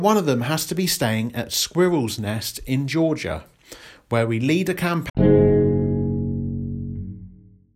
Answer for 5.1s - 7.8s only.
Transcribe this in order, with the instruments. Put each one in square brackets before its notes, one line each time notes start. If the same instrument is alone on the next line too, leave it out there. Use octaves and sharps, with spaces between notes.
[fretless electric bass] F#1 G#2 G#3